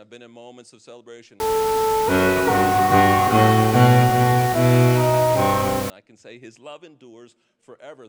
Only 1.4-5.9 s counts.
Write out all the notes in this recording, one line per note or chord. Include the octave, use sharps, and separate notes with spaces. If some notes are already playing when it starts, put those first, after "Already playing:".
Already playing: A4
F#2 B4
G2 F#4
G2 F#4
A2 F#4
B2 F#4
B2
B2 E4
D#4
G2 C4